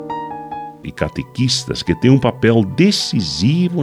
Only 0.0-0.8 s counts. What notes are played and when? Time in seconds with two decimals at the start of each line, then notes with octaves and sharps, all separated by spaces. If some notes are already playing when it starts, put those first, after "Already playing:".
Already playing: D#3 A#3 D4
0.10 A#5
0.30 G#5
0.51 G#5